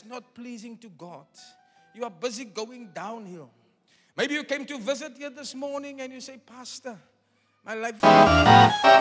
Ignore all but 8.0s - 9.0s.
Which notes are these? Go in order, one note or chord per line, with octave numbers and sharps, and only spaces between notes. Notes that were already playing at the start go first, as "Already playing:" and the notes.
E3 G3 G#3 B3 C#4 D#4
E2 D4 F5
A2 F3 G3 B3 F#5 A#5
G#5
C#4 G4 D5 E5 A#5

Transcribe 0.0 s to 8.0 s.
not pleasing to God. You are busy going downhill. Maybe you came to visit here this morning and you say, Pastor, my life